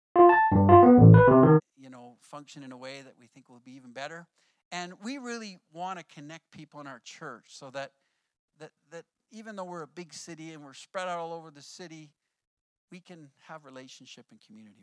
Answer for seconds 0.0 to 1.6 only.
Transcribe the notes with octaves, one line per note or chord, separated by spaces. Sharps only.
F4
A5
G2
F4
B3
A1
B4
C3
D#3